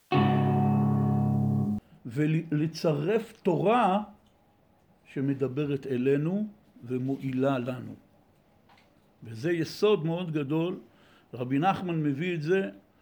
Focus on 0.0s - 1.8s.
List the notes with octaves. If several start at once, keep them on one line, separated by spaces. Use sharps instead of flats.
G#2 C#3 F#4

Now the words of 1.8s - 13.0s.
ולצרף תורה שמדברת אלינו ומועילה לנו. וזה יסוד מאוד גדול, רבי נחמן מביא את זה,